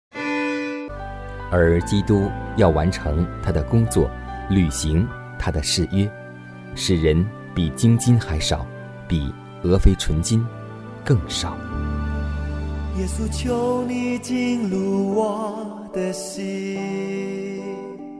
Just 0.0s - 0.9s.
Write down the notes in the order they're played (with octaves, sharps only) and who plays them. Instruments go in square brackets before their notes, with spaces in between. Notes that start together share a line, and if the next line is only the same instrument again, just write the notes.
[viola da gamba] D4 B4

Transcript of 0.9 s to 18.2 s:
而基督要完成他的工作，履行他的誓约，使人比金金还少，比俄非纯金更少。耶稣，求你进入我的心，